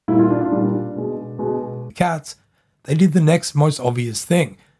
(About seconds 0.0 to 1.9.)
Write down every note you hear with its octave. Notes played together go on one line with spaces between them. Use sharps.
A#2 G3 E4
F4
D4
F4
A#2 G3 D4
B2 G#3
B2 G#3